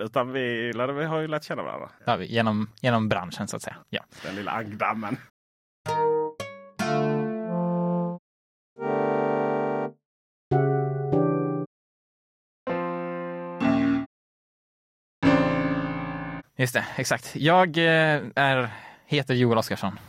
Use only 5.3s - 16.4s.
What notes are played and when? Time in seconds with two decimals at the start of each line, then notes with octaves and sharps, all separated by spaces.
5.86 D#3 A#4
6.40 C#5
6.79 D3 A3 F4 F#4
7.44 F3
8.79 D3 A3 B3 G4 A#4
10.51 C#3 F#4 G4 E5 F#5
11.12 E3 D4 G4 C#5
12.67 F3 C4
13.60 A#1 D#2 A#2 C#4
15.23 A1 C#3 C4 D4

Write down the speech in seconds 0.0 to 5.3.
Utan vi, vi har ju lärt känna varandra. Ja, genom, genom branschen så att säga. Ja. Den lilla ankdammen.